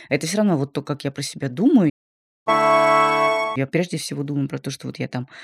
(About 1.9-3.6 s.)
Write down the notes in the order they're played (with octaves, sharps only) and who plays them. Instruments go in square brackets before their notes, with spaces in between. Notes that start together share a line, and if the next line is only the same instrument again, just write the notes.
[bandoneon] D3 E4 E5 [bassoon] A3 [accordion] C#6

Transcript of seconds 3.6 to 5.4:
Я прежде всего думаю про то, что вот я там